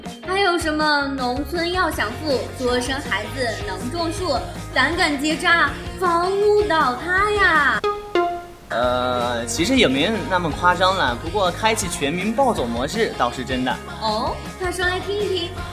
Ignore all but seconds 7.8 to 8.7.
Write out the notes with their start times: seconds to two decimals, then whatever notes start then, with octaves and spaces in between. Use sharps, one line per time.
7.84 G#4
8.15 F4